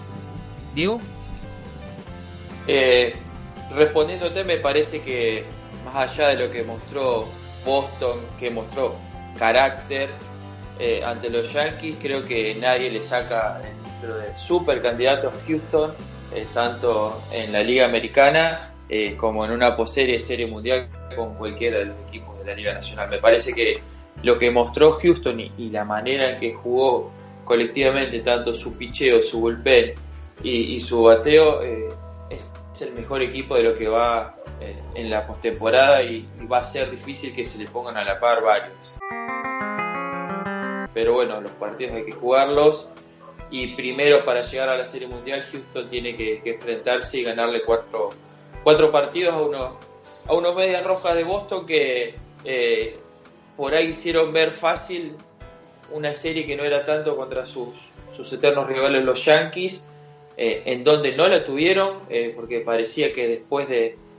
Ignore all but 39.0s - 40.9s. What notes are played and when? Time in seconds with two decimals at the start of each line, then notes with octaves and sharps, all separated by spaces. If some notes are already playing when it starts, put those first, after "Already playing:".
Already playing: G4
39.11 A#3
39.28 C4
39.44 C4
39.61 G#3
39.78 F3 G#4
39.95 C#4
40.13 F3
40.29 G3
40.46 G3
40.62 C4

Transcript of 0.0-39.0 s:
Diego? Eh, respondiéndote, me parece que más allá de lo que mostró Boston, que mostró carácter eh, ante los Yankees, creo que nadie le saca el título de super candidato a Houston, eh, tanto en la Liga Americana eh, como en una poserie serie mundial con cualquiera de los equipos de la Liga Nacional. Me parece que lo que mostró Houston y, y la manera en que jugó colectivamente tanto su picheo, su bullpen y, y su bateo eh, es, el mejor equipo de lo que va eh, en la postemporada y, va a ser difícil que se le pongan a la par varios.